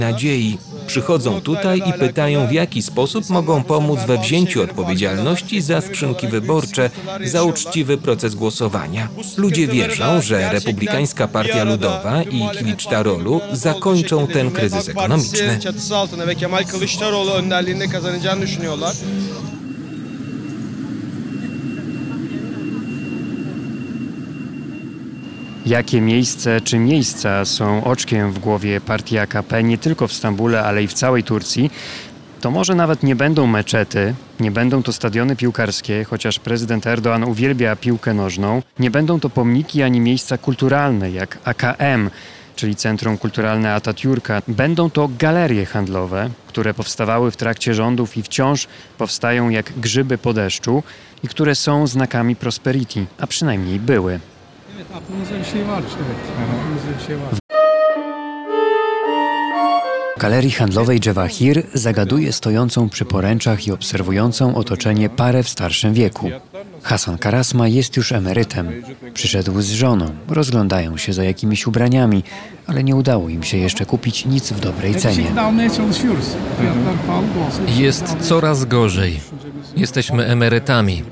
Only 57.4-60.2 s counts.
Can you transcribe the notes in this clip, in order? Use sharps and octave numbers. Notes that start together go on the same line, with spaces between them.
D#5
D4
G#4 A4
D4 A#5
F5 C#6
C5